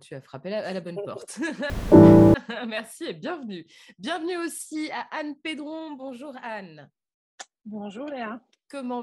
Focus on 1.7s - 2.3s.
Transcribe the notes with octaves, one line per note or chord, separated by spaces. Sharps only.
A2 E3 G3 D4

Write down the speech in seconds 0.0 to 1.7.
tu as frappé à la bonne porte.